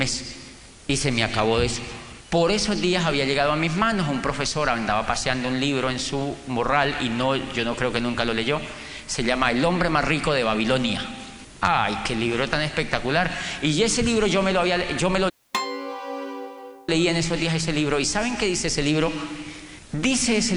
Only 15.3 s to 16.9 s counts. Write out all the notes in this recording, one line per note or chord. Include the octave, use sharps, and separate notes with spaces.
C#4 G4 B4 C6